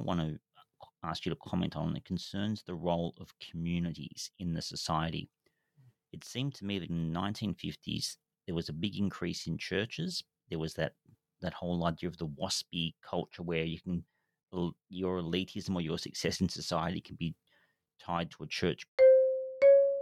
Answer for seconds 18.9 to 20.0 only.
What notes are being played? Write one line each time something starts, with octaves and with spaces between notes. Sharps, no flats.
C5
C#5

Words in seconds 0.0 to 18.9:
want to ask you to comment on it concerns the role of communities in the society. It seemed to me that in the 1950s there was a big increase in churches. There was that that whole idea of the waspy culture where you can your elitism or your success in society can be tied to a church